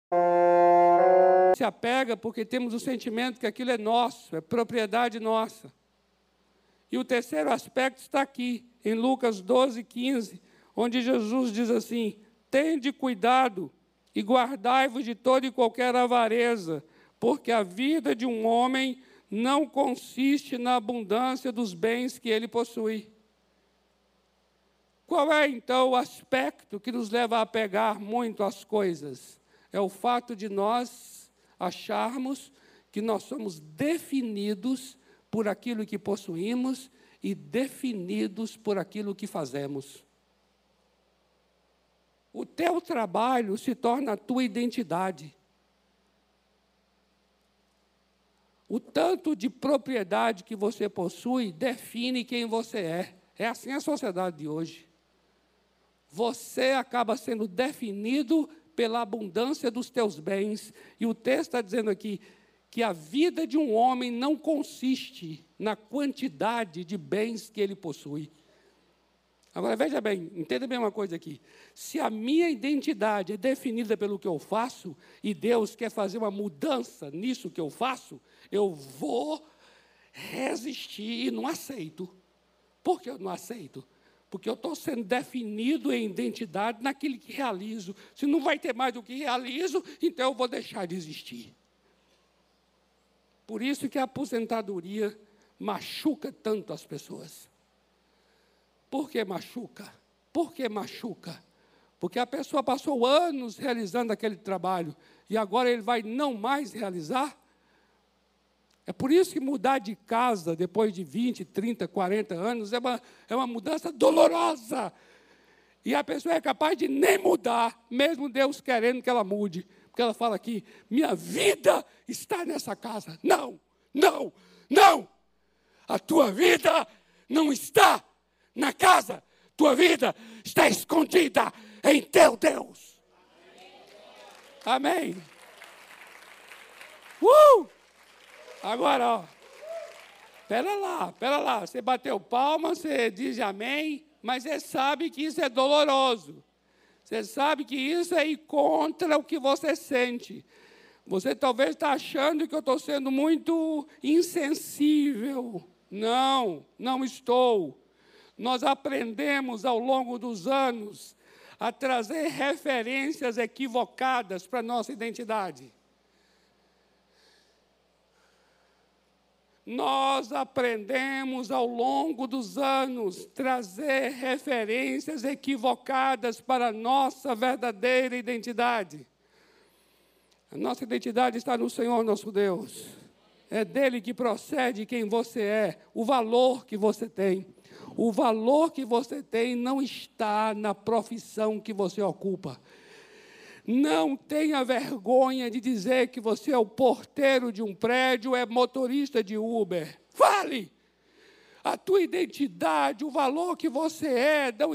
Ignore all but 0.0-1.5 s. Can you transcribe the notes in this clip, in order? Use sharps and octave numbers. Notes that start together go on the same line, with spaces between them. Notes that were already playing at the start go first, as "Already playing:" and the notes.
F3
F#3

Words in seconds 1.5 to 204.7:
se apega porque temos o sentimento que aquilo é nosso, é propriedade nossa. E o terceiro aspecto está aqui, em Lucas 12, 15, onde Jesus diz assim: Tende cuidado e guardai-vos de toda e qualquer avareza, porque a vida de um homem não consiste na abundância dos bens que ele possui. Qual é então o aspecto que nos leva a pegar muito as coisas? É o fato de nós acharmos que nós somos definidos por aquilo que possuímos e definidos por aquilo que fazemos. O teu trabalho se torna a tua identidade. O tanto de propriedade que você possui define quem você é. É assim a sociedade de hoje. Você acaba sendo definido pela abundância dos teus bens. E o texto está dizendo aqui que a vida de um homem não consiste na quantidade de bens que ele possui. Agora veja bem, entenda bem uma coisa aqui. Se a minha identidade é definida pelo que eu faço e Deus quer fazer uma mudança nisso que eu faço, eu vou resistir e não aceito. Por que eu não aceito? Porque eu estou sendo definido em identidade naquilo que realizo. Se não vai ter mais do que realizo, então eu vou deixar de existir. Por isso que a aposentadoria machuca tanto as pessoas? Por que machuca? Por que machuca? Porque a pessoa passou anos realizando aquele trabalho e agora ele vai não mais realizar? É por isso que mudar de casa depois de 20, 30, 40 anos é uma, é uma mudança dolorosa. E a pessoa é capaz de nem mudar, mesmo Deus querendo que ela mude. Porque ela fala aqui: minha vida está nessa casa. Não, não, não. A tua vida não está na casa. Tua vida está escondida em teu Deus. Amém. Uh! Agora, ó. Pera lá, pera lá. Você bateu palma, você diz amém, mas você sabe que isso é doloroso. Você sabe que isso é ir contra o que você sente. Você talvez está achando que eu estou sendo muito insensível. Não, não estou. Nós aprendemos ao longo dos anos a trazer referências equivocadas para a nossa identidade. Nós aprendemos ao longo dos anos trazer referências equivocadas para a nossa verdadeira identidade. A nossa identidade está no Senhor nosso Deus. É dele que procede quem você é, o valor que você tem. O valor que você tem não está na profissão que você ocupa. Não tenha vergonha de dizer que você é o porteiro de um prédio, é motorista de Uber. Fale! A tua identidade, o valor que você é, não